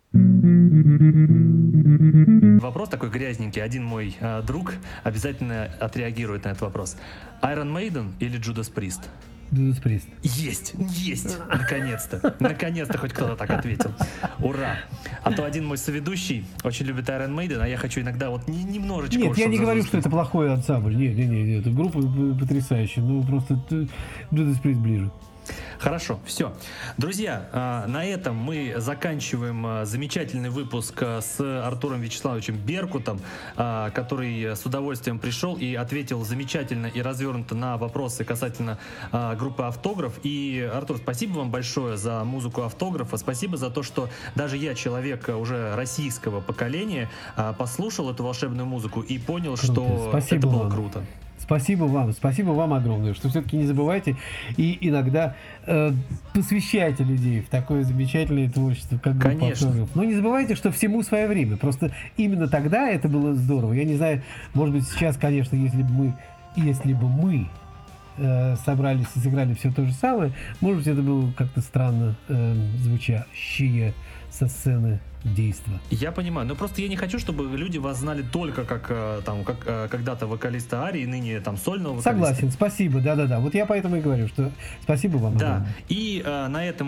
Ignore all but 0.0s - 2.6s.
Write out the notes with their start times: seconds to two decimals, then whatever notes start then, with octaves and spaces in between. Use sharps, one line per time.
0.14 A#2 F#3
0.43 F3
0.72 D#3
0.85 D3
1.00 D#3
1.14 D#3
1.29 A#2 E3
1.74 D#3
1.85 D3
2.00 D#3
2.14 D#3
2.27 A3
2.41 A2 G#3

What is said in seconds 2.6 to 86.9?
вопрос, такой грязненький. Один мой э, друг обязательно отреагирует на этот вопрос. Iron Maiden или Judas Priest? Judas Priest. Есть, есть, наконец-то, наконец-то хоть кто-то так ответил. Ура! А то один мой соведущий очень любит Iron Maiden, а я хочу иногда вот не- немножечко... Нет, я не говорю, что это плохой ансамбль. Нет, нет, нет, это группа п- потрясающая. Ну, просто т- Judas Priest ближе. Хорошо, все. Друзья, а, на этом мы заканчиваем а, замечательный выпуск а, с Артуром Вячеславовичем Беркутом, который с удовольствием пришел и ответил замечательно и развернуто на вопросы касательно группы «Автограф». И, Артур, спасибо вам большое за музыку «Автографа», спасибо за то, что даже я, человек уже российского поколения, послушал эту волшебную музыку и понял, Круто. что Спасибо это было вам. круто. Спасибо вам, спасибо вам огромное, что все-таки не забывайте и иногда э, посвящайте людей в такое замечательное творчество, как Конечно. «Автограф». Но не забывайте, что всему свое время. Просто именно тогда это было здорово. Я не знаю, может быть, сейчас, конечно, если бы мы, если бы мы э, собрались и сыграли все то же самое, может быть, это было как-то странно э, звучащее со сцены действо. Я понимаю, но просто я не хочу, чтобы люди вас знали только как э, там, как э, когда-то вокалиста Арии, ныне там сольного вокалиста. Согласен, спасибо, да-да-да. Вот я поэтому и говорю, что спасибо вам. Да, огромное. и э, на этом